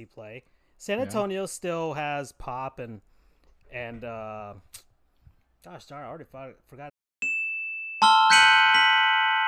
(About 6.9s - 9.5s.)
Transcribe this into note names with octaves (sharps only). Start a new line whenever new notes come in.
E7
A5 C6 E6 F6 G7
F#6 G6 B6 C#7 D#7 F#7
B6 F#7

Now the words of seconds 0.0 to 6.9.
play. San Antonio still has Pop and and uh, gosh darn, I already forgot,